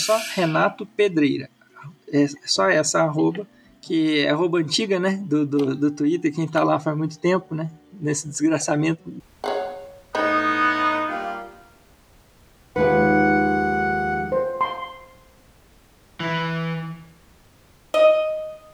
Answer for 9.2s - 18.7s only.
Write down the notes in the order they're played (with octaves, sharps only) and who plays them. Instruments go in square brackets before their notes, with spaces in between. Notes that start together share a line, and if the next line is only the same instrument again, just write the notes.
[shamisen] C#5 F5 F#5
[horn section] A2 D#4 [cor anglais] B3 [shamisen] C5 D#5 B5
[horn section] G3 A#3 F4
[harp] D#2 [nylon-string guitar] F3 G#3 B4 [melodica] F#5
[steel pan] C5
C6
[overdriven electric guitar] E3
[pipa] D#5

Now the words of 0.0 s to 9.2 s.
só Renato Pedreira. É, é só essa arroba, que é arroba antiga, né? Do, do, do Twitter, quem tá lá faz muito tempo, né? Nesse desgraçamento